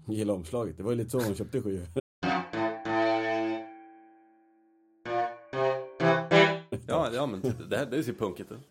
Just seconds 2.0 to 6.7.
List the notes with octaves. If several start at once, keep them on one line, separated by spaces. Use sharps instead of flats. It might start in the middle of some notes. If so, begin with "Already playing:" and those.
F2
A2
A2
A#2
C3
C3 E3
E3 G3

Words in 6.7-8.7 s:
Ja, ja men det, här, det ser punkigt ut.